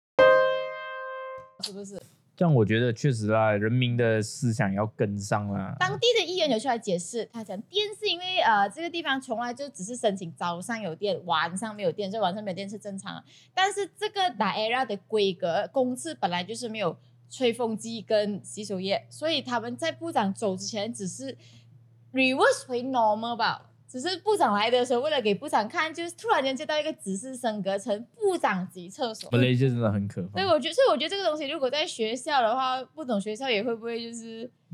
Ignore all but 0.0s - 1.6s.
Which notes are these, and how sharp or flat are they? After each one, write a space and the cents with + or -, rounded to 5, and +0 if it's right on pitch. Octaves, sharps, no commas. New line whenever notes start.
C5 +0 D#5 +0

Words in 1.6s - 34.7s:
是不是？这样我觉得确实啊，人民的思想要跟上了。当地的议员有出来解释，他讲电是因为呃这个地方从来就只是申请早上有电，晚上没有电，所以晚上没有电是正常。但是这个 area 的规格公司本来就是没有 吹风机跟洗手液，所以他们在部长走之前只是。Reverse 回 normal 吧，只是部长来的时候，为了给部长看，就是突然间接到一个指示，升格成部长级厕所。本来就真的很可怕。对，我觉得，所以我觉得这个东西，如果在学校的话，不懂学校也会不会就是